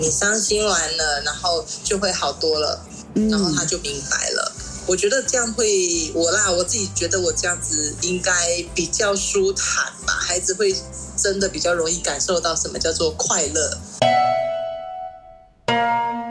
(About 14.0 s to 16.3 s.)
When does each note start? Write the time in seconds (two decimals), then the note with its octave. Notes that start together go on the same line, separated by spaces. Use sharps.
14.02 E5 F#5
15.68 A#3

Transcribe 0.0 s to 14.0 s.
你伤心完了，然后就会好多了，然后他就明白了。我觉得这样会我啦，我自己觉得我这样子应该比较舒坦吧。孩子会真的比较容易感受到什么叫做快乐，